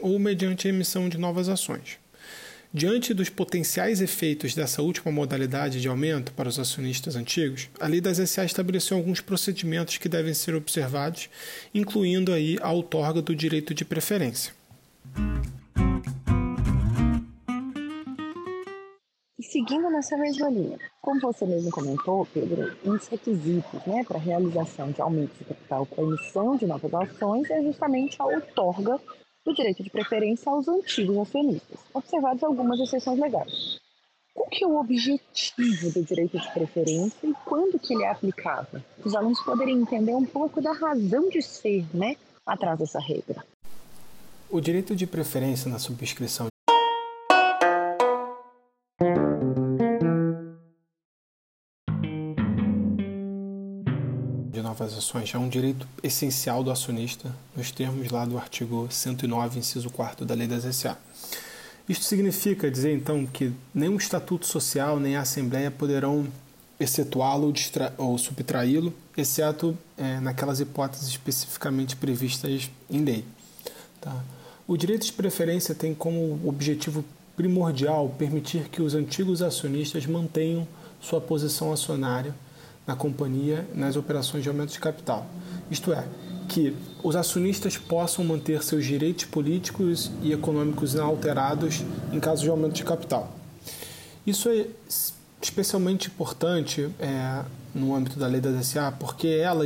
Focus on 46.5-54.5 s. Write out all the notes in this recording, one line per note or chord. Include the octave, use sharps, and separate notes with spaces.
A#4
F#4
F3
B3
F3
D2
C3
C3
A#3
E3
G#1
D#3
F#2 A2 G#3 A3
F#2 G#3 A3 B3
G3
G2 B2 D3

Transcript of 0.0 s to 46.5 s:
ou mediante a emissão de novas ações. Diante dos potenciais efeitos dessa última modalidade de aumento para os acionistas antigos, a Lei das SA estabeleceu alguns procedimentos que devem ser observados, incluindo aí a outorga do direito de preferência. E seguindo nessa mesma linha, como você mesmo comentou, Pedro, um dos requisitos né, para a realização de aumento de capital para emissão de novas ações é justamente a outorga do direito de preferência aos antigos acionistas, observadas algumas exceções legais. Qual que é o objetivo do direito de preferência e quando que ele é aplicável? Os alunos poderem entender um pouco da razão de ser, né, atrás dessa regra. O direito de preferência na subscrição